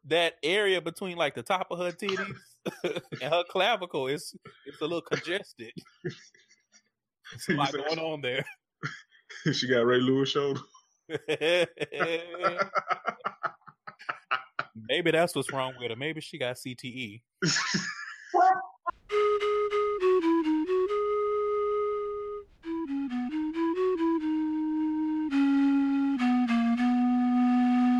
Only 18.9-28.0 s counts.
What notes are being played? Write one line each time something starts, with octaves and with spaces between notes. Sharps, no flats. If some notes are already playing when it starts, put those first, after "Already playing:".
G#4
G#4
G#4
F#4
E4
D#4
F#4
G#4
E4
C#4
B3
D#4
E4
F#4
E4
D#4
C#4
B3
A#3
B3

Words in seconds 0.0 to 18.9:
that area between like the top of her titties and her clavicle is it's a little congested. It's a lot going on there. she got Ray Lewis shoulder. Maybe that's what's wrong with her. Maybe she got CTE.